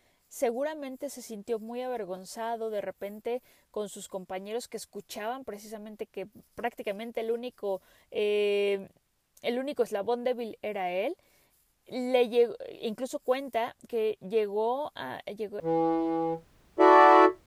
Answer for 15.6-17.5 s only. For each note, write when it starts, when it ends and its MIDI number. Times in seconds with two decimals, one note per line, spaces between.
15.62 16.33 52
16.79 17.25 64
16.79 17.25 66
16.79 17.25 69
16.79 17.25 74
16.79 17.25 76